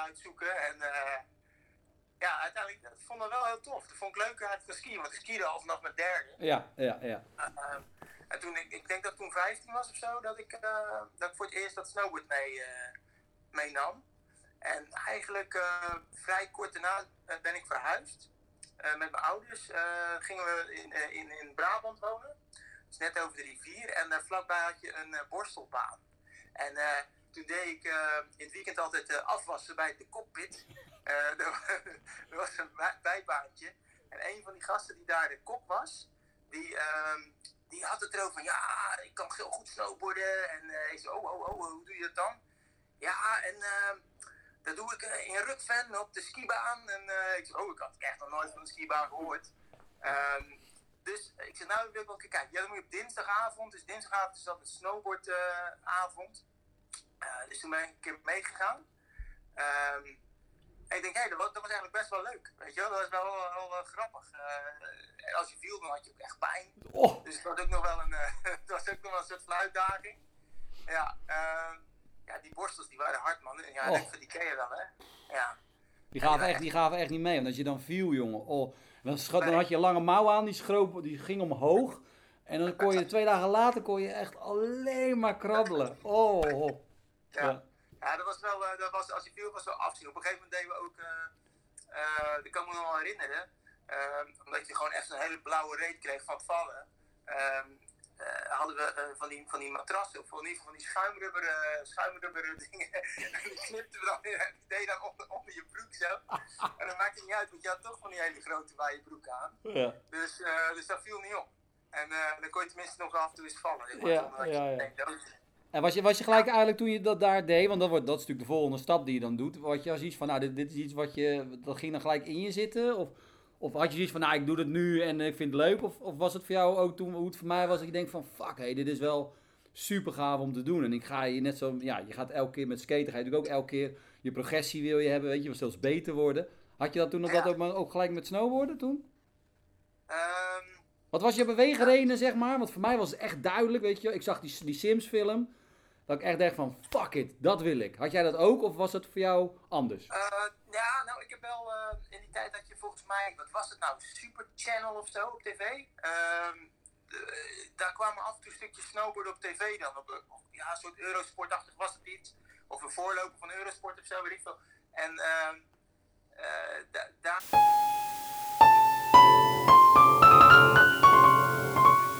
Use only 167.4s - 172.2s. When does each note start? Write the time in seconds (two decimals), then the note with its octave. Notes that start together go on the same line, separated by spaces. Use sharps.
167.53 G#5
168.61 A5
169.14 B5
169.68 C6
169.96 D6
170.22 E6
170.31 D#6
170.41 E6
170.50 F6
170.76 F#6
171.03 C#6
171.13 C6
171.24 C#6
171.76 C6
171.85 C#6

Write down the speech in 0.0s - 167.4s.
uitzoeken. En eh, ja, uiteindelijk dat vond ik wel heel tof. Dat vond ik leuker uit te skiën, want ik skiede al vanaf mijn derde. Ja, ja, ja. En toen, ik, ik denk dat toen 15 was of zo, dat ik, dat ik voor het eerst dat snowboard mee, meenam. En eigenlijk uh, vrij kort daarna ben ik verhuisd. met mijn ouders gingen we in, in, in Brabant wonen. Dus net over de rivier. En vlakbij had je een borstelbaan. En toen deed ik in het weekend altijd afwassen bij de cockpit. er was een bijbaantje. En een van die gasten die daar de kop was, die, uh, die had het erover van ja, ik kan heel goed snowboarden. En ik zei, oh, oh, oh, hoe doe je dat dan? Ja, en uh, dat doe ik in Rukven op de skibaan. En ik zei, oh, ik had echt nog nooit van de skibaan gehoord. Um, dus ik zei, nou wil ik wel kijken. Ja, dan moet je op dinsdagavond. Dus dinsdagavond is dat een snowboardavond. Dus toen ben ik een keer meegegaan. Um, en ik denk, hé, hey, dat, was, dat was eigenlijk best wel leuk. Weet je wel, dat was wel, wel, grappig. Uh, en als je viel, dan had je ook echt pijn. Oh. Dus dat was ook nog wel een, uh, dat was ook nog wel een soort van uitdaging. Ja, uh, ja die borstels die waren hard, man. Ja, oh. die ken je wel, hè. Ja. Die gaven, echt, die gaven echt niet mee, want als je dan viel, jongen. Oh, dan, schat, dan had je lange mouw aan, die schroop, die ging omhoog. En dan kon je twee dagen later kon je echt alleen maar krabbelen. Oh. Ja. ja. Dat was wel, uh, dat was, als je viel was wel afzien. Op een gegeven moment deden we ook, uh, dat kan me nog wel herinneren, omdat je gewoon echt een hele blauwe reet kreeg van het vallen. hadden we van, die, van die matrassen, of in ieder geval van die schuimrubberen, schuimrubberen dingen. die knipten we dan, die deed dan onder, onder je broek zo. en dat maakte niet uit, want je had toch van die hele grote wijde broek aan. Ja. Dus, dus dat viel niet op. En dan kon je tenminste nog af en toe eens vallen. Ja, ja, ja. En was je, was je gelijk eigenlijk toen je dat daar deed, want dat, wordt, dat is natuurlijk de volgende stap die je dan doet, wat je als iets van, nou dit, dit is iets wat je, dat ging dan gelijk in je zitten? Of, of had je zoiets van, nou ik doe het nu en ik vind het leuk? Of, of was het voor jou ook toen, hoe het voor mij was, dat je denkt van, fuck hé, hey, dit is wel super gaaf om te doen. En ik ga je net zo, ja, je gaat elke keer met skaten, ga je natuurlijk ook elke keer je progressie wil je hebben, weet je, wil zelfs beter worden. Had je dat toen, of dat ook, ook gelijk met snowboarden toen? Um, wat was je beweegreden, zeg maar? Want voor mij was het echt duidelijk, weet je, ik zag die, die Sims film. Dat ik echt dacht van, fuck it, dat wil ik. Had jij dat ook of was het voor jou anders? Uh, ja, nou ik heb wel uh, in die tijd dat je volgens mij, wat was het nou, Super Channel of zo op tv. Uh, daar kwamen af en toe stukjes snowboarden op tv dan. Op, ja, een soort Eurosportachtig was het iets. Of een voorloper van Eurosport of zo, weet ik veel. En ehm, daar